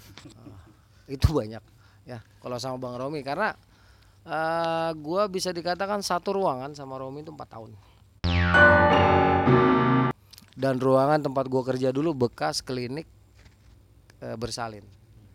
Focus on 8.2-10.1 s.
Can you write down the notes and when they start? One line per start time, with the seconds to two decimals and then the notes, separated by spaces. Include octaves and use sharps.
8.24 F2
8.54 G1 D5 F#6
8.90 F#1 F#2 F7
9.46 D#2 C3 F#3